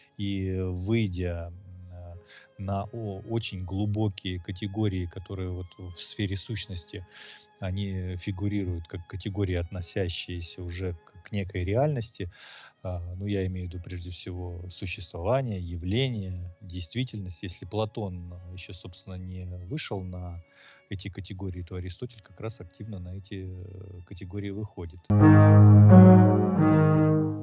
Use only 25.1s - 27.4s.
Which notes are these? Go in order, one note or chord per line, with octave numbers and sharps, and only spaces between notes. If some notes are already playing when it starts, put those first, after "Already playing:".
Already playing: G#2
D#3
F#3
D#3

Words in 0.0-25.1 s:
и выйдя на очень глубокие категории, которые вот в сфере сущности они фигурируют как категории, относящиеся уже к, к некой реальности. А, ну, я имею в виду прежде всего существование, явление, действительность. Если Платон еще, собственно, не вышел на эти категории, то Аристотель как раз активно на эти э, категории выходит.